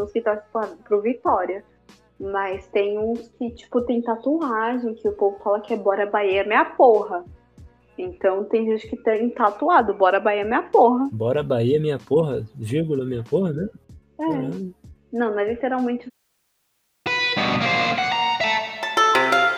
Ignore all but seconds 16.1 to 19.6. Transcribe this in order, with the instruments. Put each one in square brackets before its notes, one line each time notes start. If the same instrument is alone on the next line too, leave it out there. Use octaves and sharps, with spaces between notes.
[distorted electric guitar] B4
G2 B2
A#3 C5
F#5
A#5
E5 A5
[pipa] A5
A4
C3
F5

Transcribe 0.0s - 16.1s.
uns que torcem pra- pro Vitória. Mas tem uns que, tipo, tem tatuagem, que o povo fala que é Bora Bahia é minha porra. Então tem gente que tem tatuado, Bora Bahia é minha porra. Bora Bahia, minha porra, vírgula, minha porra, né? É. Caralho. Não, não é literalmente